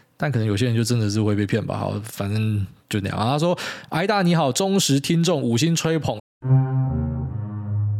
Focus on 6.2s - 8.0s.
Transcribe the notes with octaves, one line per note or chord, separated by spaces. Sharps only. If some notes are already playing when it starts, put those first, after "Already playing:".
C3
D#2
G#2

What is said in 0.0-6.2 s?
但可能有些人就真的是会被骗吧。好，反正。就那样，他说：“癌大你好，忠实听众，五星吹捧。